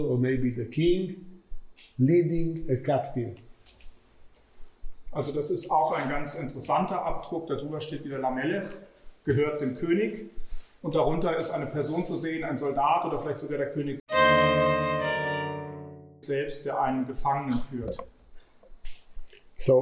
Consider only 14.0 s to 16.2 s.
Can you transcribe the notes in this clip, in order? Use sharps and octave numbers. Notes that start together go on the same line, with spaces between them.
D#2 D3 C5 D#5
C5 D#5
F#2 D3 A#4 D5